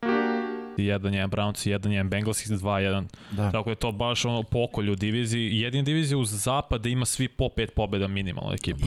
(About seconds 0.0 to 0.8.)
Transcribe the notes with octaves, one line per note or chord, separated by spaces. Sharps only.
A#3 D4 F#4 G4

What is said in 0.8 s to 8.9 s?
i jedan, jedan Browns i jedan, jedan Bengals i 2-1. Da. Tako je to baš ono pokolj u diviziji. Jedina divizija uz zapad da ima svi po pet pobeda minimalno ekipa.